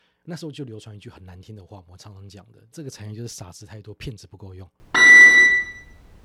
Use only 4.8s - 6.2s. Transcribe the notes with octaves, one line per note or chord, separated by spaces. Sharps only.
B6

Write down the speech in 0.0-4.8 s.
那时候就流传一句很难听的话，我常常讲的，这个产业就是傻子太多，骗子不够用。